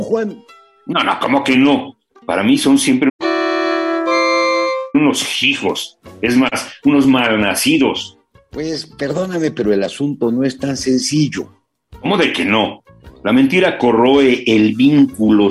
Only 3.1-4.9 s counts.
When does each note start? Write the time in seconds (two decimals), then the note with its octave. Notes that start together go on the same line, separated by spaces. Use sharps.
3.21 E4 F#4 D5
4.07 C5 D6 C7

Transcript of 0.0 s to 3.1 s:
Juan. No, no, ¿cómo que no? Para mí son siempre